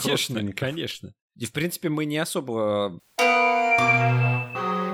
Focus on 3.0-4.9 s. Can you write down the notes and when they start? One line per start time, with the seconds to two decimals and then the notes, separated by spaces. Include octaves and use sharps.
3.19 A#3 B3 F5 F#5 D7
3.78 B2 D6
4.01 E7
4.55 F#3 G4 G#4 C5 D#6